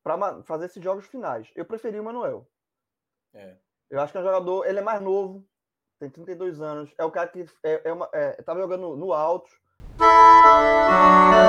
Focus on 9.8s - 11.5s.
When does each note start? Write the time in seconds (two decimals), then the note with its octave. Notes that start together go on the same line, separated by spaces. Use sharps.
10.00 E4 A4 E5
10.43 D4 A4 E5
10.87 F#3 D4 F#4
11.30 A3 F#4 D5